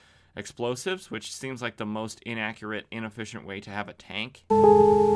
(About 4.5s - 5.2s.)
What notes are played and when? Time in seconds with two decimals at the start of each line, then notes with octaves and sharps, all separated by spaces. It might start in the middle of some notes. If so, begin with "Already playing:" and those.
Already playing: G#3 A4 A5
4.64 G#4 G#5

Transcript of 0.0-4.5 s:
explosives, which seems like the most inaccurate, inefficient way to have a tank.